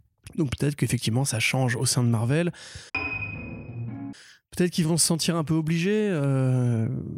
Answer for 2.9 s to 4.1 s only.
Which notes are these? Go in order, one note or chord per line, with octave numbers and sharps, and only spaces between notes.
D#7
G#1
D1 B2 E3
A#2
G#3 C#4